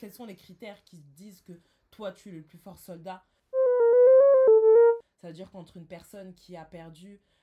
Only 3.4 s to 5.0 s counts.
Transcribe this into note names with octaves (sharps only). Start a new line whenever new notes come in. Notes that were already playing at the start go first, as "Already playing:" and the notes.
C5
B4
A#4
B4
C5
C#5
C5
A4
A4
A#4